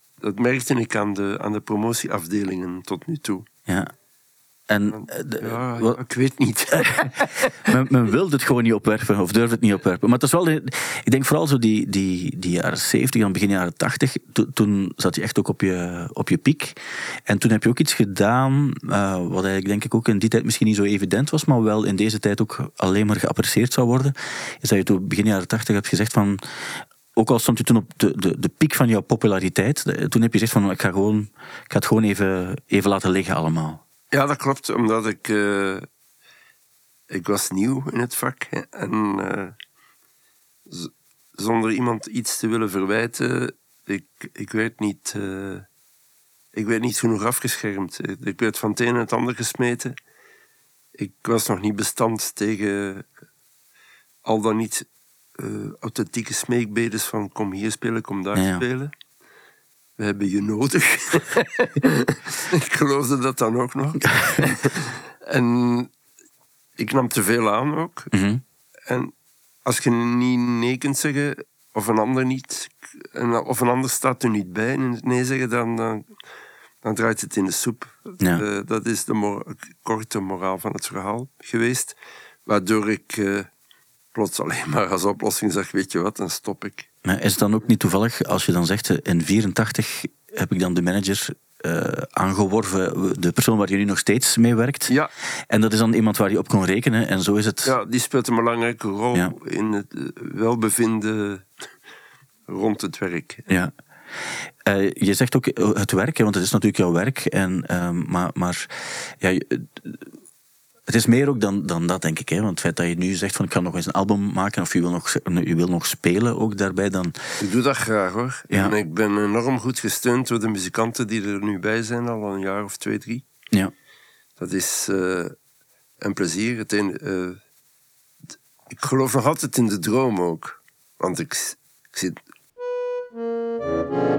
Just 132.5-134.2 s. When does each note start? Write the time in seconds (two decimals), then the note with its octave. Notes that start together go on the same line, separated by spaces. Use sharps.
132.59 B4
133.13 A#3
133.60 E2 C#3 D5
133.89 B2 D3 F3 C#4 F4 G#4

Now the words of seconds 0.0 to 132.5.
dat merkte ik aan de, aan de promotieafdelingen tot nu toe. ja. En eh, de- Ja, ik weet niet. men, men wilde het gewoon niet opwerpen, of durfde het niet opwerpen. Maar het is wel, ik denk vooral zo die, die, die jaren 70 en begin jaren 80, to- toen zat je echt ook op je, op je piek. En toen heb je ook iets gedaan, eh, wat eigenlijk denk ik ook in die tijd misschien niet zo evident was, maar wel in deze tijd ook alleen maar geapprecieerd zou worden. Is dat je toen begin jaren 80 hebt gezegd van, ook al stond je toen op de, de, de piek van jouw populariteit, toen heb je gezegd van, ik ga, gewoon, ik ga het gewoon even, even laten liggen allemaal. Ja, dat klopt, omdat ik... eh, ik was nieuw in het vak. En eh, zonder iemand iets te willen verwijten... Ik, ik werd niet... eh, ik werd niet genoeg afgeschermd. Ik werd van het een en het ander gesmeten. Ik was nog niet bestand tegen al dan niet eh, authentieke smeekbedes van kom hier spelen, kom daar Ja, spelen. We hebben je nodig. ik geloofde dat dan ook nog. en ik nam te veel aan ook. Mhm. En als je niet nee kunt zeggen, of een ander niet, of een ander staat er niet bij en nee zeggen, dan, dan, dan draait het in de soep. Ja. Eh, dat is de mor- korte moraal van het verhaal geweest. Waardoor ik eh, plots alleen maar als oplossing zag, weet je wat, dan stop ik. Maar is het dan ook niet toevallig, als je dan zegt, eh, in 84 heb ik dan de manager eh, aangeworven, de persoon waar je nu nog steeds mee werkt. Ja, En dat is dan iemand waar je op kon rekenen. En zo is het. ja die speelt een belangrijke rol Ja. in het eh, welbevinden rond het werk. Ja. Je zegt ook het werk, want het is natuurlijk jouw werk. En, ehm, maar maar ja, het is meer ook dan, dan dat, denk ik. Hè? Want het feit dat je nu zegt van ik ga nog eens een album maken of je wil nog, je wil nog spelen ook daarbij, dan... Ik doe dat graag hoor. Ja. En ik ben enorm goed gesteund door de muzikanten die er nu bij zijn, al een jaar of twee, drie. Ja. Dat is eh, een plezier. Het een, eh, ik geloof nog altijd in de droom ook. Want ik, zit,